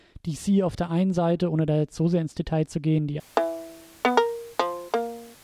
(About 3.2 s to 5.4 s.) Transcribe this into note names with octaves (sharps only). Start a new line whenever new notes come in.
E3
B3
A#4
F3
A#3